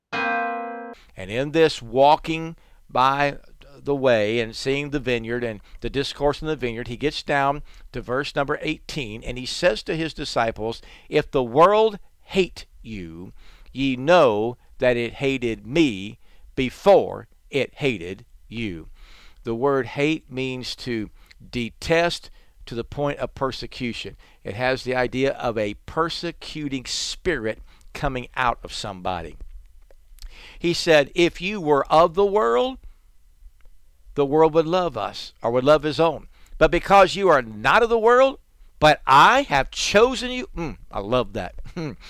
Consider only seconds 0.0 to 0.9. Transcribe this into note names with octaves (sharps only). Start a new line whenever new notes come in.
A#3 C4 B4 C5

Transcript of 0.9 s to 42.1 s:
And in this walking by the way and seeing the vineyard and the discourse in the vineyard, he gets down to verse number 18 and he says to his disciples, If the world hate you, ye know that it hated me before it hated you. The word hate means to detest to the point of persecution. It has the idea of a persecuting spirit coming out of somebody. He said, If you were of the world, the world would love us or would love his own. But because you are not of the world, but I have chosen you. Mm, I love that. Hmm.